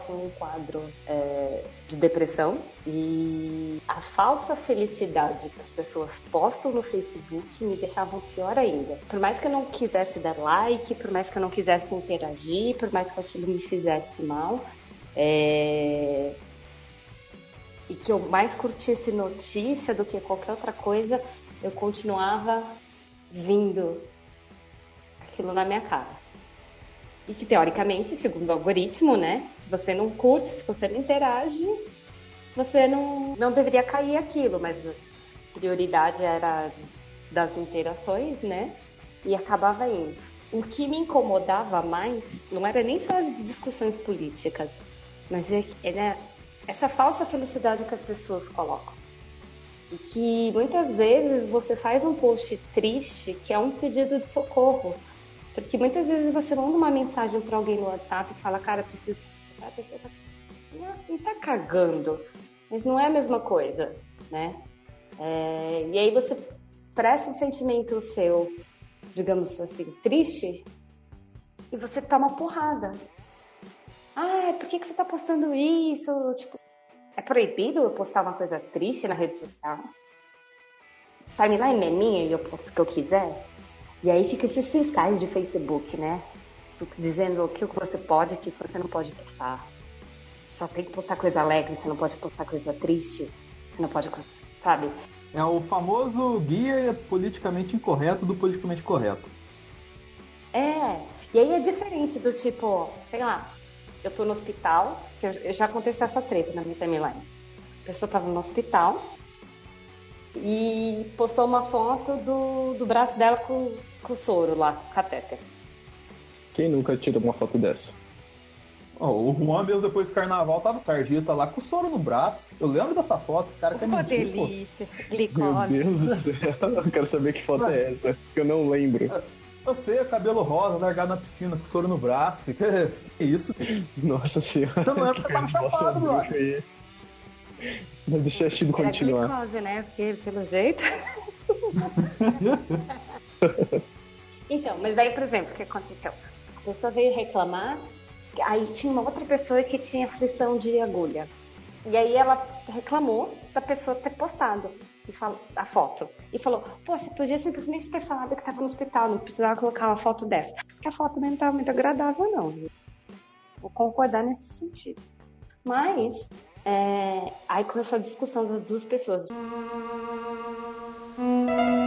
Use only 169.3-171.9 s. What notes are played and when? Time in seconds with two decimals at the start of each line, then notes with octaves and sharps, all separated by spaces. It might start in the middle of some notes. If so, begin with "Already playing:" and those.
Already playing: A#3
171.18 B3
171.48 B3 E5
171.58 F5
171.68 E5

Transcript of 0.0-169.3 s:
com um quadro é, de depressão e a falsa felicidade que as pessoas postam no Facebook me deixavam pior ainda. Por mais que eu não quisesse dar like, por mais que eu não quisesse interagir, por mais que aquilo me fizesse mal, é... e que eu mais curtisse notícia do que qualquer outra coisa, eu continuava vindo aquilo na minha cara. E que, teoricamente, segundo o algoritmo, né? Se você não curte, se você não interage, você não, não deveria cair aquilo, mas a prioridade era das interações, né? E acabava indo. O que me incomodava mais não era nem só as discussões políticas, mas é, é essa falsa felicidade que as pessoas colocam. E que muitas vezes você faz um post triste que é um pedido de socorro. Porque muitas vezes você manda uma mensagem para alguém no WhatsApp e fala, cara, preciso. A pessoa tá. Tá cagando. Mas não é a mesma coisa, né? É... E aí você expressa um sentimento seu, digamos assim, triste, e você toma porrada. Ah, por que, que você tá postando isso? Tipo, é proibido eu postar uma coisa triste na rede social? Timeline é minha e eu posto o que eu quiser? E aí fica esses fiscais de Facebook, né? Dizendo o que você pode e o que você não pode postar. Só tem que postar coisa alegre, você não pode postar coisa triste. Você não pode, sabe? É o famoso guia politicamente incorreto do politicamente correto. É, e aí é diferente do tipo, sei lá, eu tô no hospital, que eu, já aconteceu essa treta na minha timeline. A pessoa tava no hospital e postou uma foto do, do braço dela com, com o soro lá, com o catéter. Quem nunca tira uma foto dessa? Oh, o Juan mesmo depois do carnaval tava sarjeta lá com o soro no braço. Eu lembro dessa foto, esse cara quer Uma mentir, delícia, Meu glicose. Deus do céu, eu quero saber que foto é essa, que eu não lembro. Eu sei, cabelo rosa, largado na piscina, com soro no braço. Fica, que isso? Nossa senhora. Eu não que você tava chapado, brother. Mas deixa a Chido continuar. glicose, né? Porque, pelo jeito. então, mas daí, por exemplo, o que aconteceu? A pessoa veio reclamar, aí tinha uma outra pessoa que tinha aflição de agulha. E aí ela reclamou da pessoa ter postado e fal- a foto. E falou, pô, você podia simplesmente ter falado que estava no hospital, não precisava colocar uma foto dessa. Porque a foto não estava muito agradável, não. viu? Vou concordar nesse sentido. Mas, é, aí começou a discussão das duas pessoas.